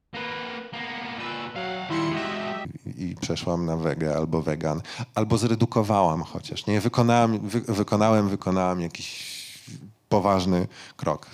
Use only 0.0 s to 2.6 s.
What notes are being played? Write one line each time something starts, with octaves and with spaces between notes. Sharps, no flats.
A#3 B4
A#3 B3
A#2 B4 E6
F#3 F5 F#5
D#3 G3 E4 C6 C#7
G#3 F#4 G4 D#5 E5